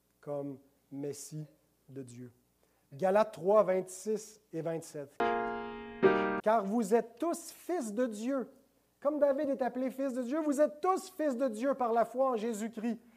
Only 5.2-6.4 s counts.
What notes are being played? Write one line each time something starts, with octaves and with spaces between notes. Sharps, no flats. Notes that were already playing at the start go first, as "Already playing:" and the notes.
Already playing: A#3 F4 G#4
G3 A#3 D#4 G4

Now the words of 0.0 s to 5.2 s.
comme Messie de Dieu. Galates 3, 26 et 27.